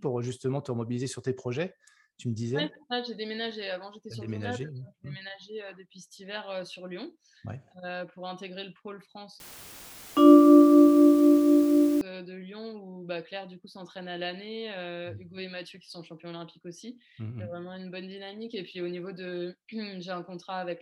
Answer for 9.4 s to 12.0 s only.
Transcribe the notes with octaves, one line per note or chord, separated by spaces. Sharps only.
D4 F4 D5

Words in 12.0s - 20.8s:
de Lyon où bah, Claire, du coup, s'entraîne à l'année. Mmh. Hugo et Mathieu qui sont champions olympiques aussi. Mmh, mmh. vraiment une bonne dynamique. Et puis, au niveau de. j'ai un contrat avec